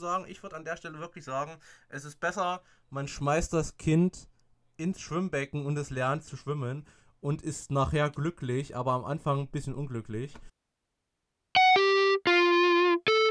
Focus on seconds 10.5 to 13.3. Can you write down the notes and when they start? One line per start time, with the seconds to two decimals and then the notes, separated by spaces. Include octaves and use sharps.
11.56 F#5
11.76 G4
12.27 F4
13.08 A4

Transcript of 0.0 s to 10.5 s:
sagen, ich würde an der Stelle wirklich sagen, es ist besser, man schmeißt das Kind ins Schwimmbecken und es lernt zu schwimmen und ist nachher glücklich, aber am Anfang ein bisschen unglücklich,